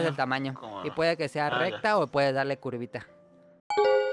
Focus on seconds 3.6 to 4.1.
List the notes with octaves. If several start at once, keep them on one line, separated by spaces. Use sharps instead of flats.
G#5
G#4
C5